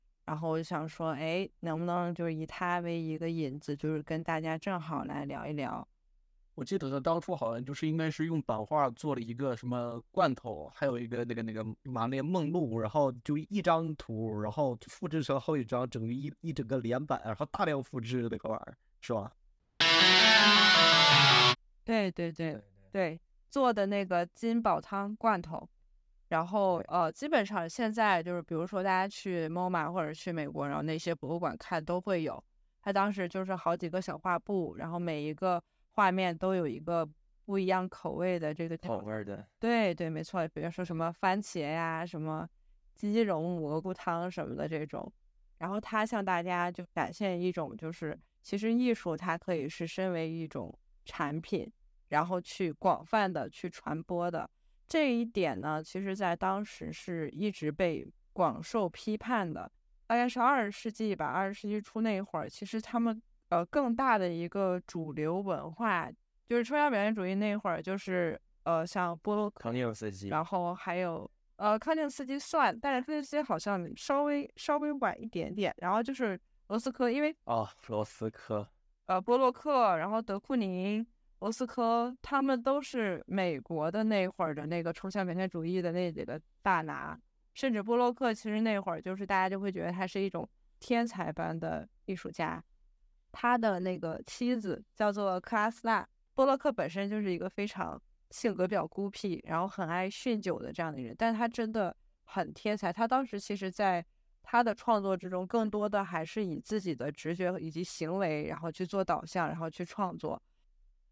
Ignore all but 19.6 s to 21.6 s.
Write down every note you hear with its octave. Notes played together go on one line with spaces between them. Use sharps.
E3
F#3
A3
G#3
F#3
E3
D3
C#3
B2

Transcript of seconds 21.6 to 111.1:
对对对对，做的那个金宝汤罐头。然后呃，基本上现在就是，比如说大家去 MoMA 或者去美国，然后那些博物馆看都会有。他当时就是好几个小画布，然后每一个画面都有一个不一样口味的这个口味的。对对，没错。比如说什么番茄呀，什么鸡茸蘑菇汤什么的这种。然后他向大家就展现一种，就是其实艺术它可以是身为一种产品，然后去广泛的去传播的。这一点呢，其实在当时是一直被广受批判的。大概是二十世纪吧，二十世纪初那会儿，其实他们呃更大的一个主流文化就是抽象表现主义那会儿，就是呃像波洛克、康定斯基，然后还有呃康定斯基算，但是康定斯基好像稍微稍微晚一点点。然后就是罗斯科，因为哦罗斯科，呃波洛克，然后德库宁。罗斯科他们都是美国的那会儿的那个抽象表现主义的那几个大拿，甚至波洛克其实那会儿就是大家就会觉得他是一种天才般的艺术家。他的那个妻子叫做克拉斯纳，波洛克本身就是一个非常性格比较孤僻，然后很爱酗酒的这样的人，但他真的很天才。他当时其实在他的创作之中，更多的还是以自己的直觉以及行为，然后去做导向，然后去创作。